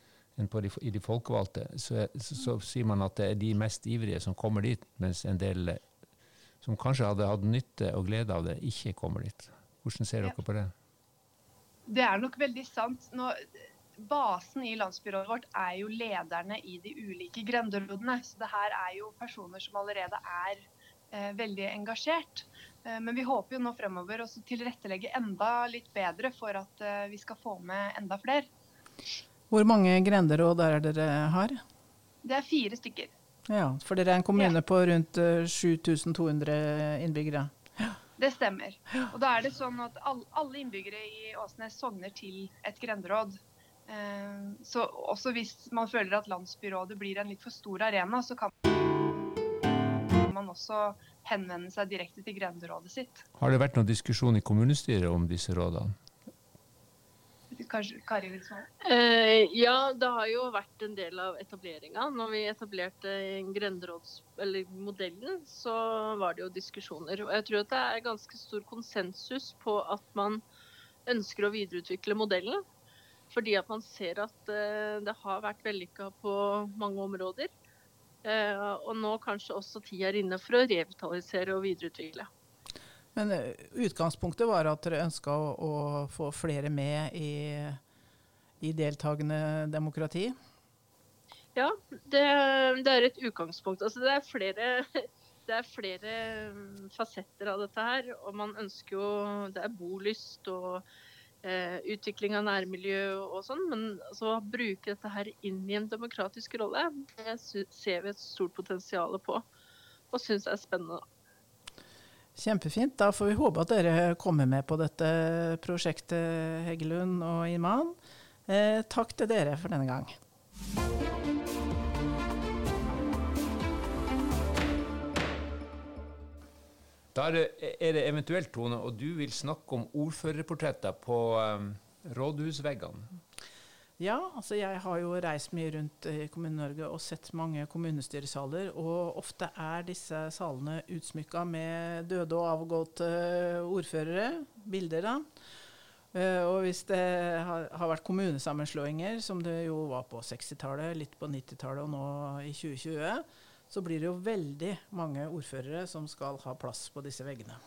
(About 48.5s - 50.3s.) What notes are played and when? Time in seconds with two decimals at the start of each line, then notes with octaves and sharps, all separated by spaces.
48.64 D3 G#3 E4 F#4 G4
49.37 A4
49.63 A2 D3 C4 G4 F#5
50.09 F#2 A2 F#3 A3 F4